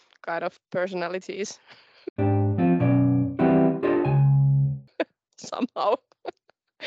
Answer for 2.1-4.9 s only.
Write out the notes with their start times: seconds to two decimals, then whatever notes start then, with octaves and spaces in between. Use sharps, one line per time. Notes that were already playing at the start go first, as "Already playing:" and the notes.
2.18 G#2 D4 G4
2.58 F3 C4 F4
2.79 F#2 B2 C#4 D5
3.39 E3 G3 B3 C4 E4 F#4
3.83 D4 F4 G4 A4 C#5 D#5
4.05 C#2 C#3 G#5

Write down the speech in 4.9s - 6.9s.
somehow.